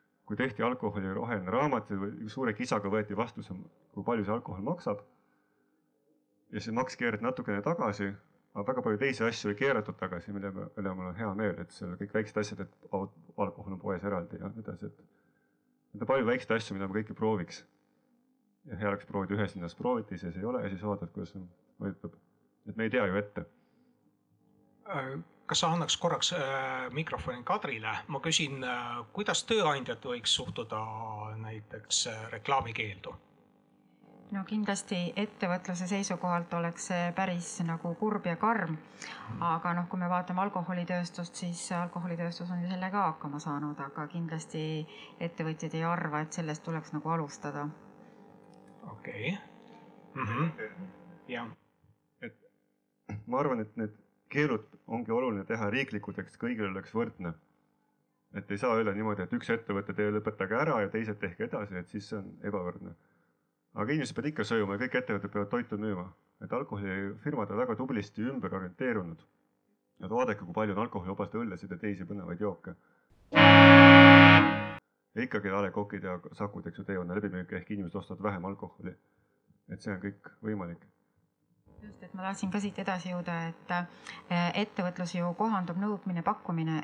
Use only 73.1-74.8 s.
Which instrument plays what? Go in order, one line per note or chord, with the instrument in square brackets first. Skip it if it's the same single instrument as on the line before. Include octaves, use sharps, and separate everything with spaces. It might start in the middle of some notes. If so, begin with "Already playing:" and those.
[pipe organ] G#2 E3 G#3 [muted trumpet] C#4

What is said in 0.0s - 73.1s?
kui tehti alkoholi roheline raamat suure kisaga võeti vastu kui palju see alkohol maksab ja see maks keerati natukene tagasi, aga väga palju teisi asju ei keeratud tagasi, mille üle mul on hea meel, et seal kõik väiksed asjad, et alkohol on poes eraldi ja nii edasi, et. Need on palju väikseid asju, mida me kõiki prooviks. Ja hea oleks proovida ühes linnas prooviti, siis ei ole ja siis vaatad, kuidas see mõjutab. et me ei tea ju ette. kas sa annaks korraks äh, mikrofoni Kadrile, ma küsin äh,, kuidas tööandjad võiks suhtuda näiteks äh, reklaamikeeldu no kindlasti ettevõtluse seisukohalt oleks see päris nagu kurb ja karm. aga noh, kui me vaatame alkoholitööstust, siis alkoholitööstus on ju sellega hakkama saanud, aga kindlasti ettevõtjad ei arva, et sellest tuleks nagu alustada. Okei okay. mm -hmm., jah. et ma arvan, et need keelud ongi oluline teha riiklikud, eks kõigil oleks võrdne. et ei saa öelda niimoodi, et üks ettevõte teie lõpetage ära ja teised tehke edasi, et siis see on ebavõrdne aga inimesed peavad ikka sööma ja kõik ettevõtted peavad toitu müüma. et alkoholifirmad on väga tublisti ümber orienteerunud. et vaadake, kui palju on alkoholivabasid õllesid ja teisi põnevaid jooke.